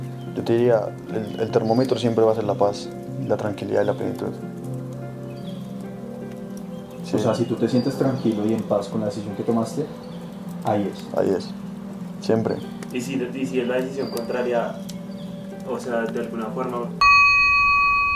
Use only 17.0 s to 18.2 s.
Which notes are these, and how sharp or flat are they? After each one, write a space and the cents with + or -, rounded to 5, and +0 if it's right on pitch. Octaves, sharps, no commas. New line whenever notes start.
C#6 +45